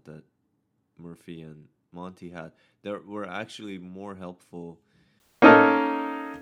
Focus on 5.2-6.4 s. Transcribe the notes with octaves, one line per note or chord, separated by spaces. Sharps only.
A#3 C#4 D#4 A4 A#4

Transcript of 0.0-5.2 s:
that Murphy and Monty had, there were actually more helpful